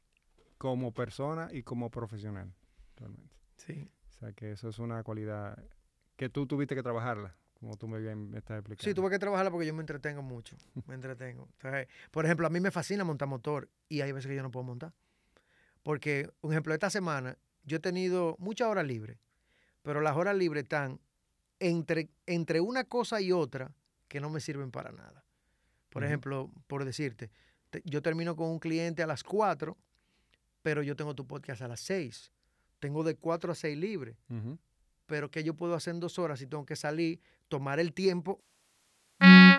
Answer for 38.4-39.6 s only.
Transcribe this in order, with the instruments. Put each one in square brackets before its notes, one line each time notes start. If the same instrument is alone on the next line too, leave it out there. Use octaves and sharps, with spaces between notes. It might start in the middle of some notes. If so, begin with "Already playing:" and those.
[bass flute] F#3 [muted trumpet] C#4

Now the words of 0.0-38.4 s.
como persona y como profesional, realmente. Sí. O sea, que eso es una cualidad que tú tuviste que trabajarla, como tú me bien me estás explicando. Sí, tuve que trabajarla porque yo me entretengo mucho. Me entretengo. Entonces, por ejemplo, a mí me fascina montar motor y hay veces que yo no puedo montar. Porque, un ejemplo, esta semana yo he tenido muchas horas libres, pero las horas libres están entre, entre una cosa y otra que no me sirven para nada. Por ejemplo, por decirte, te- yo termino con un cliente a las 4, pero yo tengo tu podcast a las 6. Tengo de 4 a 6 libres Ujú. Pero que yo puedo hacer en dos horas si tengo que salir, tomar el tiempo,